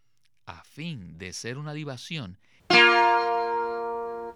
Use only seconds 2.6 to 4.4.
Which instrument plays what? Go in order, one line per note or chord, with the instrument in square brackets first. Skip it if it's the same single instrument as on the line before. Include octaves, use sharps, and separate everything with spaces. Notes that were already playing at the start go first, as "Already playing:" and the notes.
[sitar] A#3 F4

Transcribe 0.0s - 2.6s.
A fin de ser una libación,